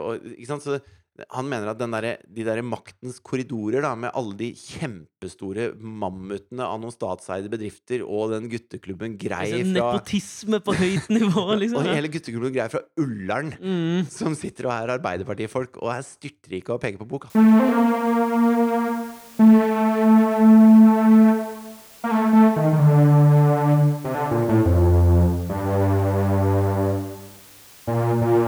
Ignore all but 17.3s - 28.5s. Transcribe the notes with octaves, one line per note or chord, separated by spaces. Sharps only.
A3
C4
A#3
A3
A#3
A3
A3
D#3
D#3
D3
C3
D3
A#2
A2
F2
G2
A#2
A#2